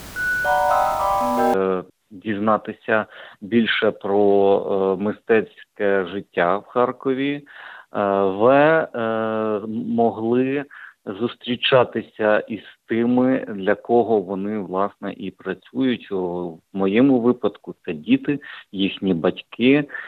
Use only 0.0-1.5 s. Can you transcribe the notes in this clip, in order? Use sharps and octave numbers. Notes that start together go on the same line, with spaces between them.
F#6
D5 F#5 A#5 B5
D#5 F5 G5 C6 D#6 E6
D5 G5 B5 D6
B3 D5 A5
F#4 A#4 D#5 G5 E6 G6